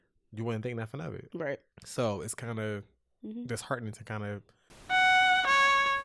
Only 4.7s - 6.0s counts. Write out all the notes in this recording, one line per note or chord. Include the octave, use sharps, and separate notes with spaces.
F#5
C#5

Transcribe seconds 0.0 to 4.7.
you wouldn't think nothing of it. Right. So it's kind of Mhm. disheartening to kind of